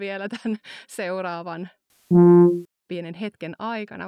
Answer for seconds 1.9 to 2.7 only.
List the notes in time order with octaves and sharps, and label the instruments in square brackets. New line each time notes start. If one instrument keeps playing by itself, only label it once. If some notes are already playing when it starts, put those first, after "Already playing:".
[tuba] F3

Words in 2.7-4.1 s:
pienen hetken aikana.